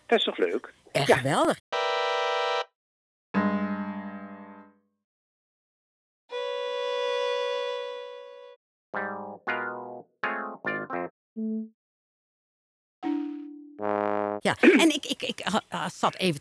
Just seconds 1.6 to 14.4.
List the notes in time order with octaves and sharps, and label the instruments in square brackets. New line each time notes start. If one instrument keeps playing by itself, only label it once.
[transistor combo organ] A#4 B4 D5 E5 G5
[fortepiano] G2 G#3
[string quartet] B4 C#5
[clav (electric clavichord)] G#2 G3
B2 G#3 F4 A#4 B4 F5
G#3 A3 C4 F4 G#4 C#5
G#1 F4 D5
F2 C4
[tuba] A3
[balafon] D4 E4 F#5
[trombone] G#2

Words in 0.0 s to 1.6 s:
Dat is toch leuk? Echt Ja. geweldig,